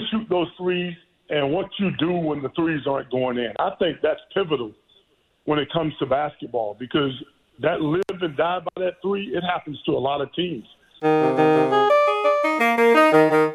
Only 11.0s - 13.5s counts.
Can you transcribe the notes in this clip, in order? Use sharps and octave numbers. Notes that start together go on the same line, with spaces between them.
D#3
C3
D#3
C3
G#4
D5
G#4
D5
D#4
A#3
A#3
D#4
D#3
D#3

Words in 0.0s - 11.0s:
shoot those threes and what you do when the threes aren't going in. I think that's pivotal when it comes to basketball because that live and die by that three, it happens to a lot of teams.